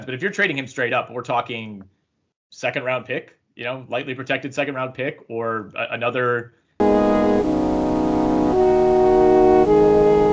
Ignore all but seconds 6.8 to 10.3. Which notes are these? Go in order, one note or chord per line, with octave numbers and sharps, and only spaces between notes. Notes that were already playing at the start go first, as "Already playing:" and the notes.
Already playing: A#2 G#3 B3 D#4 G#4
C#3 F#3 B3 D#4
D#3 A#3 D#4 F#4
F2 D#3 G#3 D#4 G#4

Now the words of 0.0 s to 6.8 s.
But if you're trading him straight up, we're talking second round pick, you know, lightly protected second round pick, or a, another